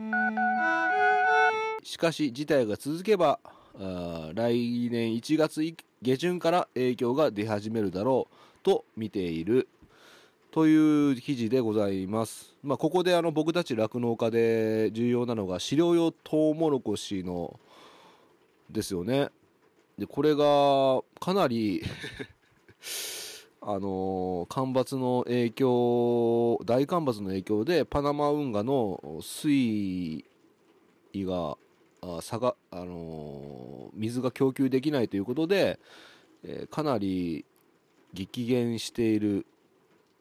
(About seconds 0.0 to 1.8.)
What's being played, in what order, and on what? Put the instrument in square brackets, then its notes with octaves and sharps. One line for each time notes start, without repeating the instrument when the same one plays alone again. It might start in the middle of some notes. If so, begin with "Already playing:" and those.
Already playing: [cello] A3
[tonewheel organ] F#5
F#5
[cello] E4
G#4
A4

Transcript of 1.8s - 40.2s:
しかし、事態が続けば、来年1月 下旬から影響が出始めるだろうと見ている。という記事でございます。まあ、ここであの僕たち酪農家で重要なのが飼料用トウモロコシのですよね。で、これがかなりあの干ばつの影響、大干ばつの影響でパナマ運河の水位が、あ差が、あの水が供給できないということで、えかなり激減している